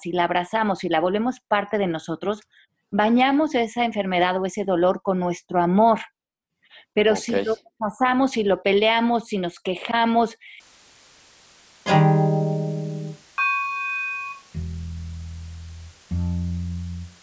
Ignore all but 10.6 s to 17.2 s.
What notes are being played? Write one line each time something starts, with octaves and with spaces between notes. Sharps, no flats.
D#3 G3 G#3 G#4 C6
C#6 G6 D#7
E1
F2